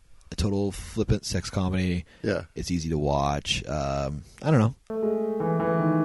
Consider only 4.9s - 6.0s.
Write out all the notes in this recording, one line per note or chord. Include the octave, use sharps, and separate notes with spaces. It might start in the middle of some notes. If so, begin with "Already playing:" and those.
Already playing: A3
G#3
E3
E3
D#3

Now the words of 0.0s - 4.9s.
a total flippant sex comedy. Yeah. It's easy to watch. Um, I don't know.